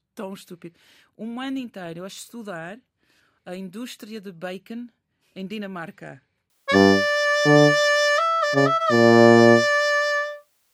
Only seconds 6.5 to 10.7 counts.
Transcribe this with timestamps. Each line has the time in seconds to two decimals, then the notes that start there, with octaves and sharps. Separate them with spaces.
6.69 C#5
6.73 G2 D5
7.46 D3
8.18 E5
8.43 D5
8.55 C#3 D5
8.67 E5
8.79 E5
8.90 A#2 D5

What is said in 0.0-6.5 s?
tão estúpido, um ano inteiro a estudar a indústria de bacon em Dinamarca.